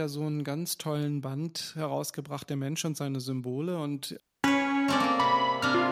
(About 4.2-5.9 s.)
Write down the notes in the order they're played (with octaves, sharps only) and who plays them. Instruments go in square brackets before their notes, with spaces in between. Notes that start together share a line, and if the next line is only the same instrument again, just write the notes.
[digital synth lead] C#4 [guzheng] B4 C#5
[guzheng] A3 C4 D5
A#3 G#4
[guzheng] C3 [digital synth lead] B5
[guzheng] C3 D4 [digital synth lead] F6
[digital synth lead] F4